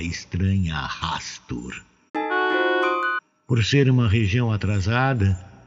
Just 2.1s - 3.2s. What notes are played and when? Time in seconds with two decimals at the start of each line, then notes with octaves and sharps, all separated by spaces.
2.15 D#4 A4 G#5
2.31 F#4
2.50 D#4 F4 C5
2.82 C6 D#6 D7
3.03 F#6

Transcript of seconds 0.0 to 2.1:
estranha Rastur.